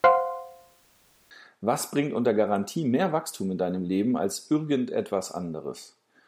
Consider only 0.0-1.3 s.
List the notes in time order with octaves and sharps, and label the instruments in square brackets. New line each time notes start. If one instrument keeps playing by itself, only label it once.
[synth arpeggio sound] C5 F5 F#5 C6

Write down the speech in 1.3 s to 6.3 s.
Was bringt unter Garantie mehr Wachstum in deinem Leben als irgendetwas anderes?